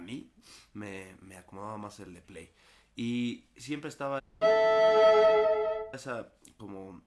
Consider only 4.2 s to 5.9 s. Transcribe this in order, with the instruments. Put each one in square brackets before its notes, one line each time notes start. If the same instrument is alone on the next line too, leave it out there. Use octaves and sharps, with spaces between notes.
[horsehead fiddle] A4 E5